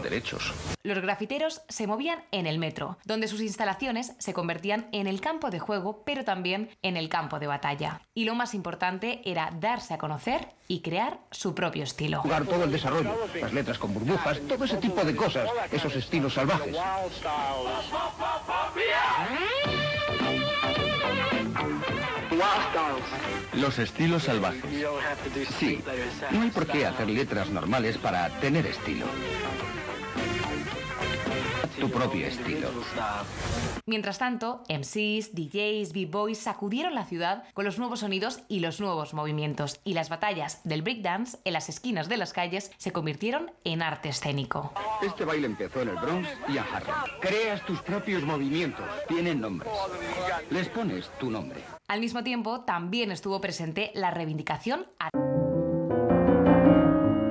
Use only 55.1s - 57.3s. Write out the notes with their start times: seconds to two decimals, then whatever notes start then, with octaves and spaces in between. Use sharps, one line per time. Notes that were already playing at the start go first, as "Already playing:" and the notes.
55.14 C#3 C4 D4
55.34 E2
55.53 E3
55.71 E3
55.89 A#2 B3
56.09 A#1 C4
56.27 A#1 B3 C#4
56.46 A#1 C4 D4
56.65 A1 C#4 D#4
56.85 A1
57.03 A2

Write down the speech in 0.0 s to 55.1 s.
derechos. Los grafiteros se movían en el metro, donde sus instalaciones se convertían en el campo de juego, pero también en el campo de batalla. Y lo más importante era darse a conocer y crear su propio estilo. Jugar todo el desarrollo, las letras con burbujas, todo ese tipo de cosas, esos estilos salvajes. Los estilos salvajes. Sí, no hay por qué hacer letras normales para tener estilo. Tu propio estilo. Mientras tanto, MCs, DJs, B-boys sacudieron la ciudad con los nuevos sonidos y los nuevos movimientos, y las batallas del breakdance en las esquinas de las calles se convirtieron en arte escénico. Este baile empezó en el Bronx y a Harlem. Creas tus propios movimientos. Tienen nombres. Les pones tu nombre. Al mismo tiempo, también estuvo presente la reivindicación a